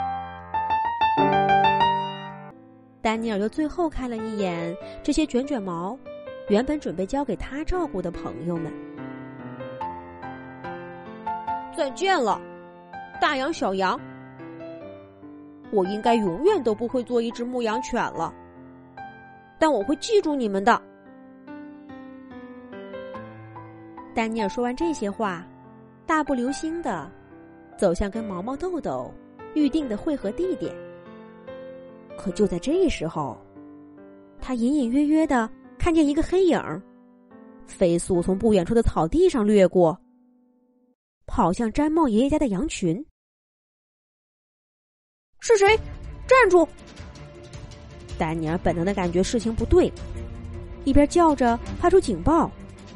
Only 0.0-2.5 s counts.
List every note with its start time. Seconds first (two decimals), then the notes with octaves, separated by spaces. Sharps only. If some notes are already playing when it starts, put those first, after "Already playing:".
Already playing: F2 C4 G5
0.54 A5
0.70 A5
0.85 A#5
1.01 A5
1.17 D3 G3 D4 A5
1.32 G5
1.49 G5
1.64 A5
1.80 A#5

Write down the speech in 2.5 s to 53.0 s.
丹尼尔又最后看了一眼这些卷卷毛原本准备交给他照顾的朋友们。再见了，大羊、小羊。我应该永远都不会做一只牧羊犬了，但我会记住你们的。丹尼尔说完这些话，大步流星的走向跟毛毛豆豆预定的汇合地点。可就在这时候，他隐隐约约的看见一个黑影，飞速从不远处的草地上掠过，跑向毡帽爷爷家的羊群。是谁？站住！丹尼尔本能的感觉事情不对，一边叫着发出警报。